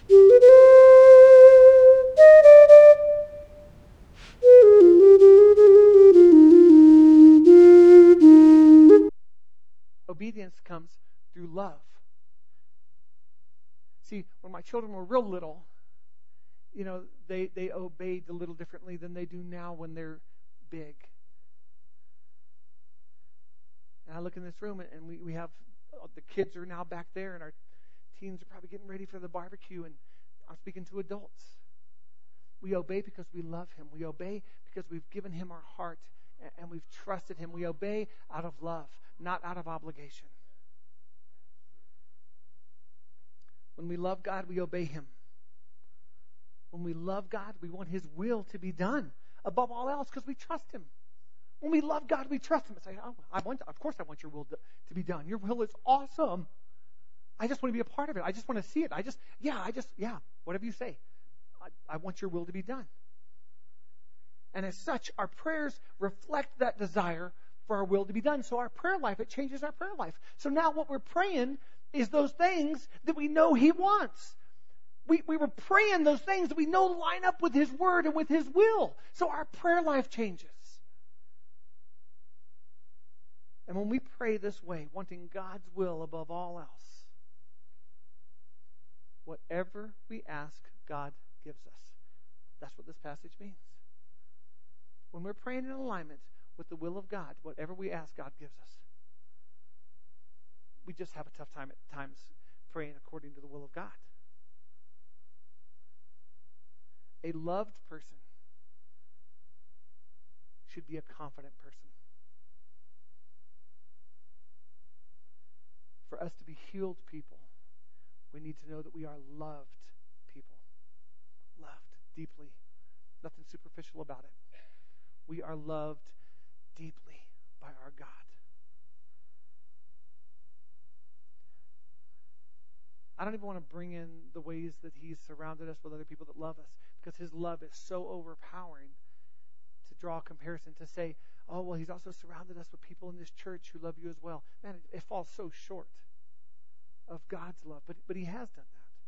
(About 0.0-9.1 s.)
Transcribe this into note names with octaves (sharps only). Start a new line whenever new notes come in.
G4
B4
B4
C5
D#5
D5
D5
B4
G#4
F4
G4
G4
G#4
G#4
G4
G#4
G4
F4
D#4
F4
D#4
F4
D#4
G#4